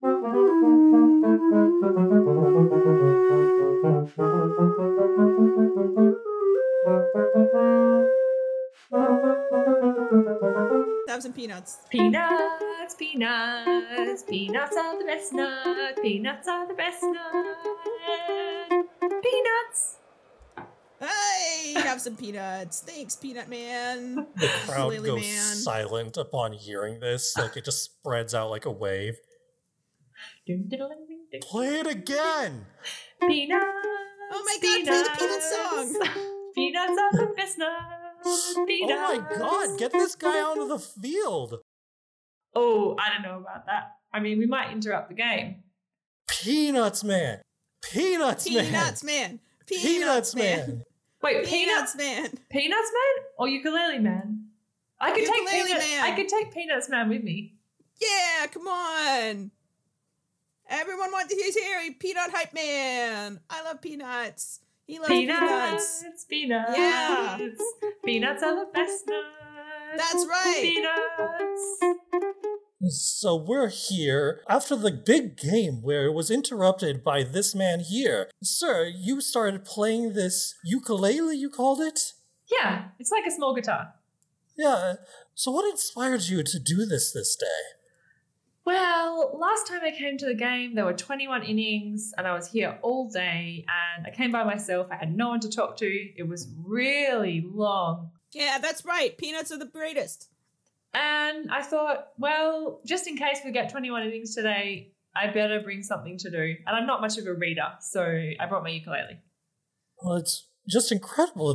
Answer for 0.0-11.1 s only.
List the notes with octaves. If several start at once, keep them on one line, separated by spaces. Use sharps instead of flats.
C4 F#4
A#3
B3 G4
E4
A#3 D#4
A#3
A3 E4
E4
G#3 E4
F4
G3 F#4
F#3
G#3
D3
D#3
D3 F#4
E3
D#3 F#4
D#3
C#3
D3
C#3
D#3
D3
D#3 G#4
F3
E3
G#4
F3
F#3 F#4
G3
G#3
A3
A3
G3
A3 G4
A#4
G#4
G4
C5
F#3
G#3 C5
A3
A#3
B3 C#5
C4
B3
C4
B3 C#5
C4 C5
B3 B4
B3 A#4
A3 A4
G#3
G3 A#4
G#3
C4 A4
A4